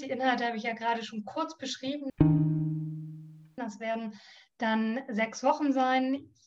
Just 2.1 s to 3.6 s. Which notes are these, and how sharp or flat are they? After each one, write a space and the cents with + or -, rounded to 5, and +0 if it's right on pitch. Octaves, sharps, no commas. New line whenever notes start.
D#3 +10 D4 +0